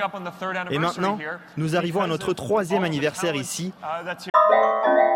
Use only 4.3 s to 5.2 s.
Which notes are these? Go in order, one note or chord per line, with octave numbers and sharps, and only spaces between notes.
D#5 E5 B5 C6 D#6 E6
A4 C#5 D5 E5 F5 G5
C#6
C#4 F4 D#5 A5
E5 F5 G5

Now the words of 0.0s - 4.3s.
Et maintenant, nous arrivons à notre troisième anniversaire ici.